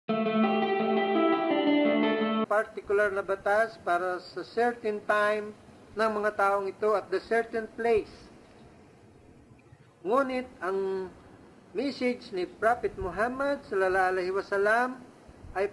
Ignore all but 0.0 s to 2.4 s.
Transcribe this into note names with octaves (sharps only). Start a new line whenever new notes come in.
A3
A3
G4
G4
A3
G4
E4
G4
D4
D4
A3
A4
A3